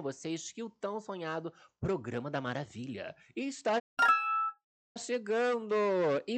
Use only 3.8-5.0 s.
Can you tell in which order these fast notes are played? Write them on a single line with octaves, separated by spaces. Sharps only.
F6 A#5 G#5 E6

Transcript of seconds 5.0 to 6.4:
chegando e